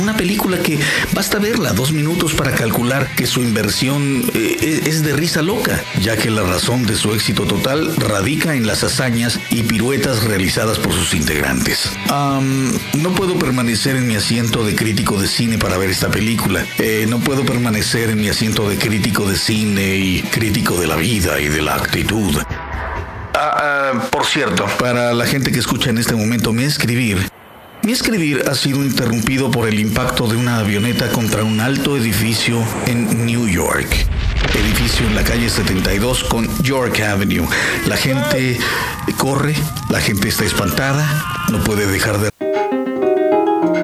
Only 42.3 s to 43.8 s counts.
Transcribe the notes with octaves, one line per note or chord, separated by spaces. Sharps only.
D#4 G4
G#4
C4
C4
G4
D#4 F#4
D#4
E4 G#4
G#4
F3 D#4